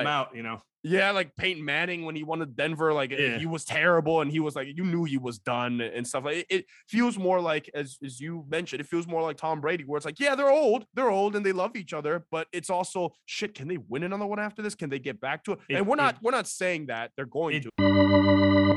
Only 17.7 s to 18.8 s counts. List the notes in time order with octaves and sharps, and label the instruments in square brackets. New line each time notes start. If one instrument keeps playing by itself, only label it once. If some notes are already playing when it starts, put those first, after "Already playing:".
[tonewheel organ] G2 D4 B5